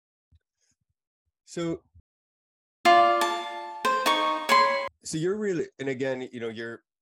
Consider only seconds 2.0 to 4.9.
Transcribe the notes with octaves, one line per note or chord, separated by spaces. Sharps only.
F4 D5
A5
C5
D#4 C#6
C#5 B5 C6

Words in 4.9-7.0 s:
so you're really, and again, you know, you're